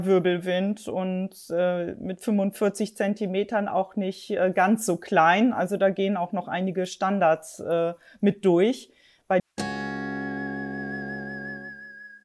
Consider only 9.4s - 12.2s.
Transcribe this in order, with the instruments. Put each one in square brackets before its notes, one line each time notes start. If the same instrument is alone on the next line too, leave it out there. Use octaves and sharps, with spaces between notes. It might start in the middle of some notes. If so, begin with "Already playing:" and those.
[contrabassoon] C#2 [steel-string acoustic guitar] C#4 F#4 [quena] G#6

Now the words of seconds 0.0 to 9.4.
Wirbelwind und äh, mit 45 Zentimetern auch nicht äh, ganz so klein. Also da gehen auch noch einige Standards äh, mit durch bei